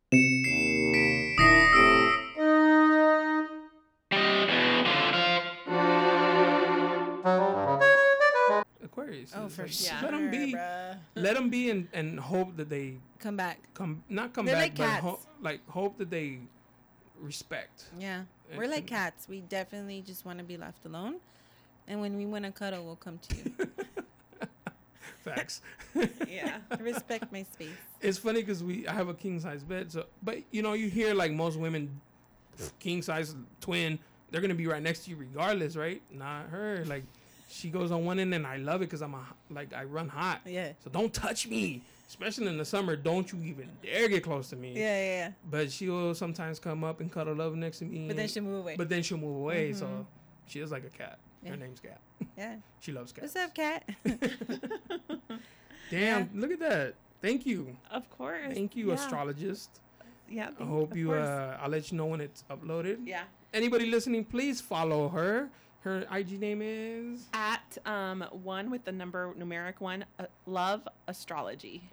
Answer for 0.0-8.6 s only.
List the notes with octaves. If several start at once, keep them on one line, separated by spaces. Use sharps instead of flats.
C3 C#7 E7
D#2 C7
B6 D7
D#1 D#3 D4 E4 D#6 A#6 C7
A2 C3 E6 D7
D#4 D#5
G3 D#5
E2 B2
D3 F4
C5 F5
F3 D4 F4 F#4
F#3
G3
G2
C#3
C#5
C#5
D5
B4
G#3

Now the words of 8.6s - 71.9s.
Aquarius. Oh, for like, sure. Let them be. bruh. Let them be and, and hope that they Come back. come not come They're back, like but ho- like hope that they respect. Yeah. And- We're like cats. We definitely just want to be left alone. And when we want to cuddle, we'll come to you. Facts. Yeah. Respect my space. it's funny because we I have a king size bed, so but you know you hear like most women, king size twin, they're gonna be right next to you regardless, right? Not her. Like she goes on one end and I love it because I'm a like I run hot. Yeah. So don't touch me, especially in the summer. Don't you even dare get close to me. Yeah, yeah, yeah. But she'll sometimes come up and cuddle up next to me. But then she'll move away. But then she'll move away. So she is like a cat. Yeah. Her name's Cat. yeah. She loves cats. What's up, cat? Damn! Look at that. Thank you. Of course. Thank you, yeah. astrologist. Yeah. I hope you. course. Uh, I'll let you know when it's uploaded. yeah. Anybody listening, please follow her. Her IG name is, At um one with the number numeric one, uh, love astrology.